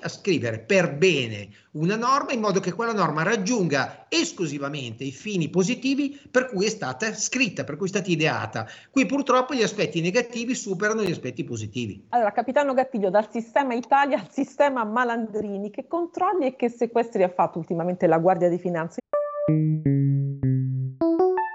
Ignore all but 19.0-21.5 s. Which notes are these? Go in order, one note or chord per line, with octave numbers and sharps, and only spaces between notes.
D5
D#3
C#3
C3
E4
F#4
A5